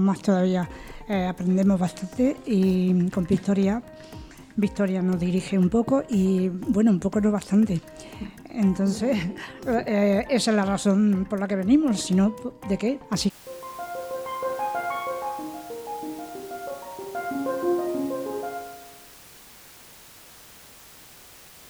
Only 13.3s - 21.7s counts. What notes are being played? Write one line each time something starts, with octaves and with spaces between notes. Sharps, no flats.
C5
C6
F5
C5
C5
C6
C5
G#5
F5
C#6
C5
G#5
D#4
F5
A#4
G#5
D#4
F5
G4
F5
C#5
A#5
G4
F5
C#4
C5
F4
D#5
C#4
C5
G#4
F5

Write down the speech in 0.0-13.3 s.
más todavía. Eh, aprendemos bastante y con Victoria Victoria nos dirige un poco y bueno, un poco no bastante. Entonces, eh, esa es la razón por la que venimos, si no, ¿de qué? Así